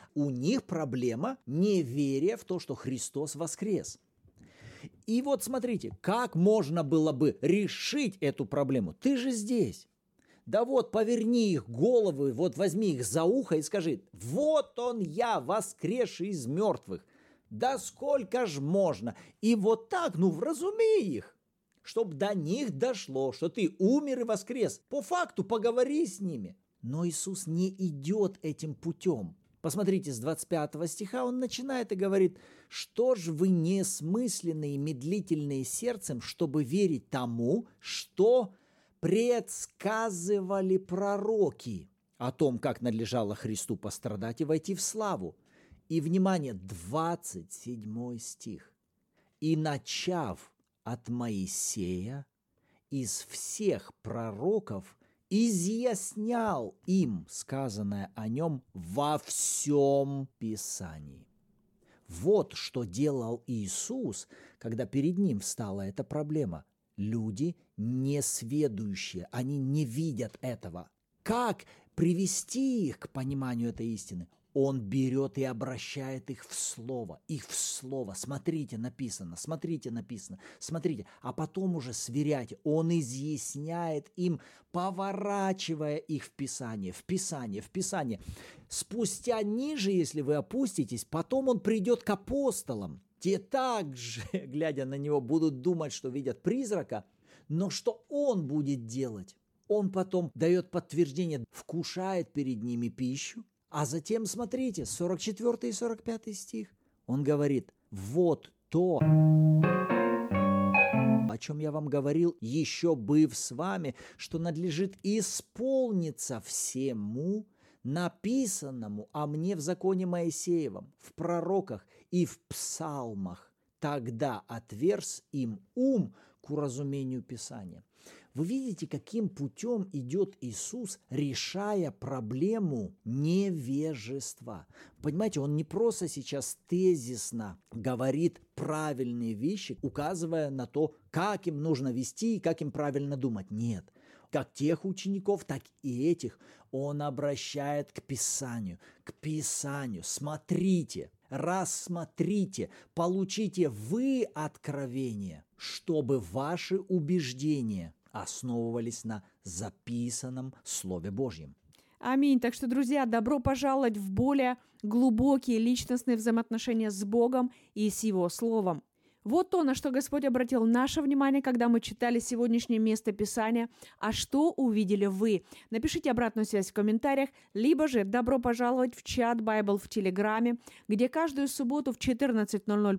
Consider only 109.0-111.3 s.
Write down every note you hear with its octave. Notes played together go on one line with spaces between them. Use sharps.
D#3
F#3 F#4 G#4 C5
A#3 B3 F4 A#4 C5 C#5
G2 C#5
B4 C#5 E5 G5 G#5
C3 A3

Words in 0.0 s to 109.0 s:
У них проблема неверия в то, что Христос воскрес. И вот смотрите, как можно было бы решить эту проблему? Ты же здесь. Да вот, поверни их головы, вот возьми их за ухо и скажи, вот он я, воскресший из мертвых. Да сколько ж можно? И вот так, ну, вразуми их, чтобы до них дошло, что ты умер и воскрес. По факту поговори с ними. Но Иисус не идет этим путем. Посмотрите, с 25 стиха он начинает и говорит, «Что ж вы несмысленные, медлительные сердцем, чтобы верить тому, что предсказывали пророки о том, как надлежало Христу пострадать и войти в славу?» И, внимание, 27 стих. «И начав от Моисея, из всех пророков изъяснял им сказанное о нем во всем Писании. Вот что делал Иисус, когда перед ним встала эта проблема. Люди несведущие, они не видят этого. Как привести их к пониманию этой истины? Он берет и обращает их в слово, их в слово. Смотрите, написано, смотрите, написано, смотрите. А потом уже сверяйте. Он изъясняет им, поворачивая их в Писание, в Писание, в Писание. Спустя ниже, если вы опуститесь, потом он придет к апостолам. Те также, глядя на него, будут думать, что видят призрака, но что он будет делать? Он потом дает подтверждение, вкушает перед ними пищу, а затем, смотрите, 44 и 45 стих. Он говорит, вот то,